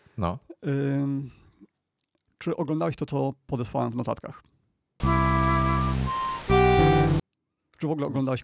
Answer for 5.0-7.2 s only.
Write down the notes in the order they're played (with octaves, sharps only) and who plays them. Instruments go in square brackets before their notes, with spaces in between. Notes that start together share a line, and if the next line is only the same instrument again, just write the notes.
[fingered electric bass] C2 [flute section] E4 D6
[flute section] A#5 C6
[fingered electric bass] B1 [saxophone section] G4 [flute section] D#5 F#5
[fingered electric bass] F#1 D3 E3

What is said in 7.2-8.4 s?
Czy w ogóle oglądałeś